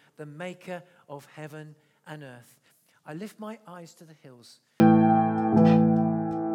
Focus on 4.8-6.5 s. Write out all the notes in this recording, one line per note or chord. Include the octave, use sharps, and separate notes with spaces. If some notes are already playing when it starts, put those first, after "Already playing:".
Already playing: A2 E3 G5
A2 E3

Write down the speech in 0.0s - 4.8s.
the maker of heaven and earth. I lift my eyes to the hills.